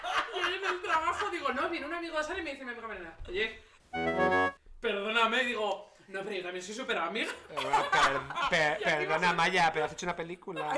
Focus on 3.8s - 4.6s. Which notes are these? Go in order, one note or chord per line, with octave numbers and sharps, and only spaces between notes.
E2 F#5
E5
F#3
C#5
F#2 C#5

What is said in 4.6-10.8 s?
perdóname, digo, no, pero yo también soy súper amiga. Eh, bueno, per- per- perdona, Maya, pero has hecho una película.